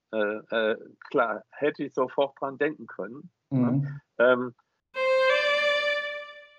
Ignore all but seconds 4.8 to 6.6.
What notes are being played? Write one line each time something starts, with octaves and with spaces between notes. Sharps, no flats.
C5
D5